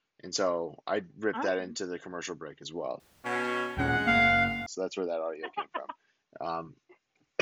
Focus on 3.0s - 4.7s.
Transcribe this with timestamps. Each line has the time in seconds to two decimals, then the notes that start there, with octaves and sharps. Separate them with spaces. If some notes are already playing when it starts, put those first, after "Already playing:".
3.23 B2 C#4
3.77 D#2 A#2 G#3 C#4 F#5
4.07 F#1 A#3 F5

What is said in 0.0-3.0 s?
And so I ripped that Oh. into the commercial break as well.